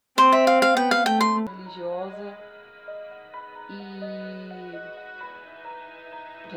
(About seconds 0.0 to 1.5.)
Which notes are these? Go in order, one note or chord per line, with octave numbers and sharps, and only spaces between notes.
C4 C5
E5
F5
F5
B3 G5
F5
A3 G5
C6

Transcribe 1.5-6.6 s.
religiosa e que